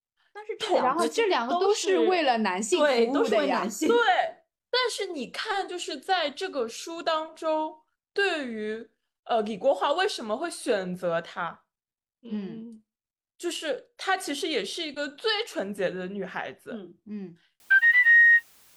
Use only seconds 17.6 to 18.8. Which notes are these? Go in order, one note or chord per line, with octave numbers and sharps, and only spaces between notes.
G6
A#6
B6
A#6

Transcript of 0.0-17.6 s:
但是这两个这两个都是为了男性服务的呀，对。但是你看，就是在这个书当中，对于呃李国华为什么会选择她？嗯。就是她其实也是一个最纯洁的女孩子，嗯嗯，